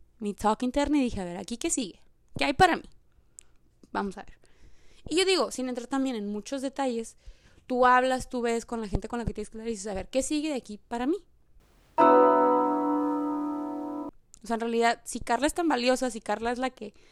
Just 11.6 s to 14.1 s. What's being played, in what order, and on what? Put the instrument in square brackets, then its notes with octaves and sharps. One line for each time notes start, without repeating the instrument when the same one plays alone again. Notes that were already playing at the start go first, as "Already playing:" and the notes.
[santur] F#3 B3 E4 [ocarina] D4 [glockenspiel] A#5 E6